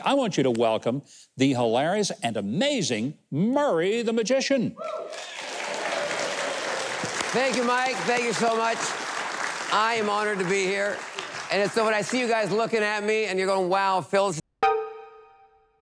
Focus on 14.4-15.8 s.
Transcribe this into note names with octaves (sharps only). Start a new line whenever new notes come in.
A4 A#4 G5 D#6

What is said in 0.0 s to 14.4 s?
I want you to welcome the hilarious and amazing Murray the Magician. Thank you, Mike. Thank you so much. I am honored to be here. And so when I see you guys looking at me and you're going, wow, Phyllis